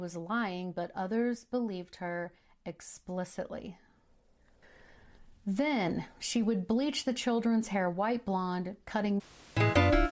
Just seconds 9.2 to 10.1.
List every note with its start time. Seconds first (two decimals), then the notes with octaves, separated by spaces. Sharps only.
9.56 A2 E3 G#3
9.75 F#2 B3 D4 F4
9.92 D1 E4 F4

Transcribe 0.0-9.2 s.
was lying, but others believed her explicitly. Then she would bleach the children's hair white blonde, cutting